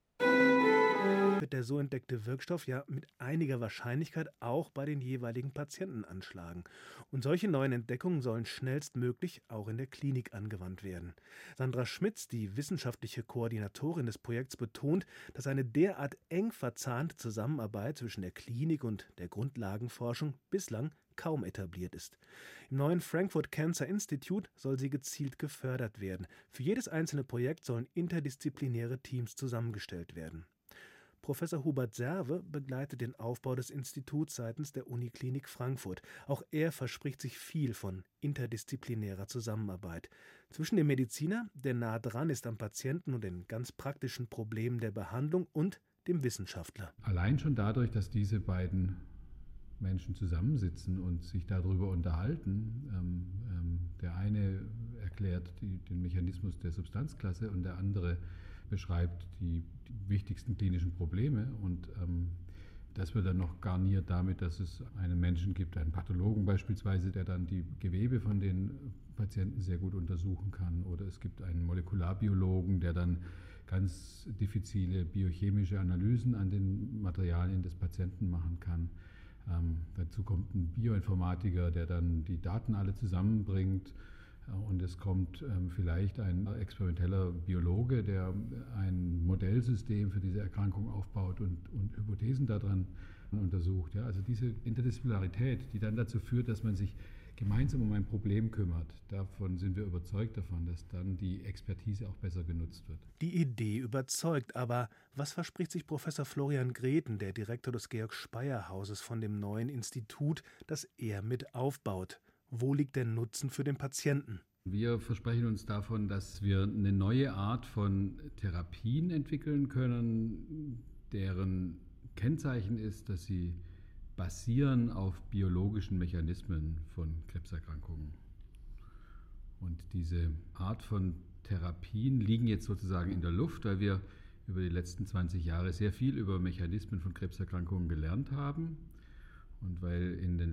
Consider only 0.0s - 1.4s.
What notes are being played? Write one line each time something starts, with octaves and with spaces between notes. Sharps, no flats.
C4 B4
A4 B5
G3 G#4